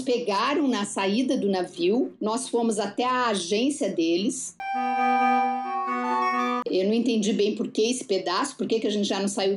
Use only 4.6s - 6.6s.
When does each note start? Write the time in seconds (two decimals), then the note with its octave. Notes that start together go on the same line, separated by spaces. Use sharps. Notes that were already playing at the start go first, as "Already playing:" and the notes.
Already playing: G5
4.74 B3
4.97 B3
5.20 B3
5.42 B3
5.64 F#4
5.87 B3 F#5
6.03 A5
6.10 F#4
6.21 C#6
6.32 B3
6.38 D6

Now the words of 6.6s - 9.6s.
Eu não entendi bem por que esse pedaço, por que, que a gente já não saiu